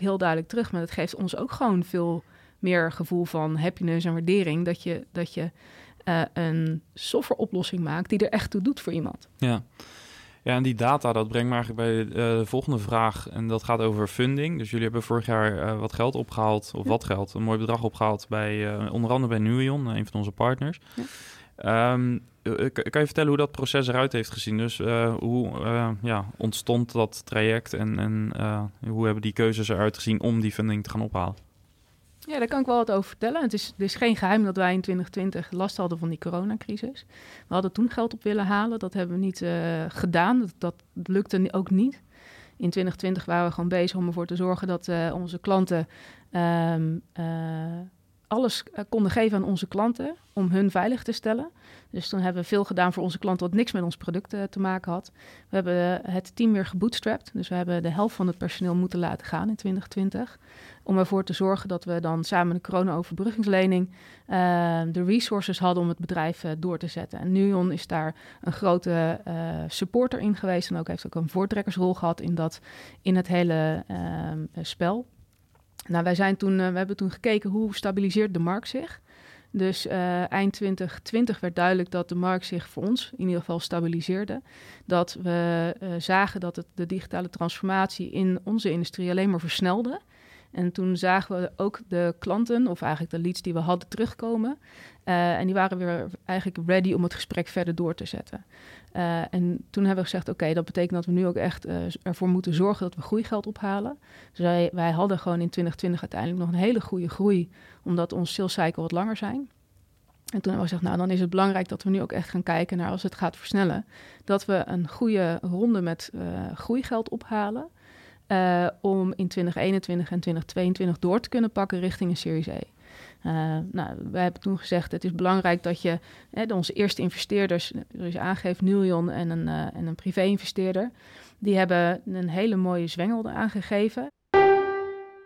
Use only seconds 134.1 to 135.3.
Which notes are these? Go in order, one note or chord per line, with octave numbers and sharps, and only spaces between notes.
G4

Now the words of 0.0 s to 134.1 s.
heel duidelijk terug. Maar dat geeft ons ook gewoon veel meer gevoel van happiness en waardering. Dat je, dat je uh, een softwareoplossing maakt die er echt toe doet voor iemand. Ja. Ja, en die data, dat brengt me eigenlijk bij uh, de volgende vraag. En dat gaat over funding. Dus jullie hebben vorig jaar uh, wat geld opgehaald, of wat geld, een mooi bedrag opgehaald bij uh, onder andere bij Nuion, een van onze partners. Ja. Um, kan je vertellen hoe dat proces eruit heeft gezien? Dus hoe ja, ontstond dat traject en, en hoe hebben die keuzes eruit gezien om die funding te gaan ophalen? Ja, daar kan ik wel wat over vertellen. Het is, geen geheim dat wij in 2020 last hadden van die coronacrisis. We hadden toen geld op willen halen. Dat hebben we niet uh, gedaan. Dat, dat lukte ook niet. In 2020 waren we gewoon bezig om ervoor te zorgen dat uh, onze klanten um, uh, alles uh, konden geven aan onze klanten om hun veilig te stellen. Dus toen hebben we veel gedaan voor onze klanten wat niks met ons product uh, te maken had. We hebben het team weer gebootstrapped. Dus we hebben de helft van het personeel moeten laten gaan in 2020. Om ervoor te zorgen dat we dan samen de corona-overbruggingslening de resources hadden om het bedrijf door te zetten. En Nuon is daar een grote supporter in geweest. En ook heeft ook een voortrekkersrol gehad in, dat, in het hele spel. Nou, wij zijn toen, uh, we hebben toen gekeken hoe stabiliseert de markt zich. Dus uh, eind 2020 werd duidelijk dat de markt zich voor ons in ieder geval stabiliseerde. Dat we uh, zagen dat het, de digitale transformatie in onze industrie alleen maar versnelde. En toen zagen we ook de klanten, of eigenlijk de leads die we hadden, terugkomen. Uh, en die waren weer eigenlijk ready om het gesprek verder door te zetten. Uh, en toen hebben we gezegd, oké, dat betekent dat we nu ook echt uh, ervoor moeten zorgen dat we groeigeld ophalen. Dus wij, hadden gewoon in 2020 uiteindelijk nog een hele goede groei, omdat ons sales cycle wat langer zijn. En toen hebben we gezegd, nou dan is het belangrijk dat we nu ook echt gaan kijken naar als het gaat versnellen. Dat we een goede ronde met groeigeld ophalen. Om in 2021 en 2022 door te kunnen pakken richting een Series E. Uh, nou, wij hebben toen gezegd: het is belangrijk dat je hè, onze eerste investeerders, dus je aangeeft Nulion en een, en een privé-investeerder, die hebben een hele mooie zwengel aangegeven.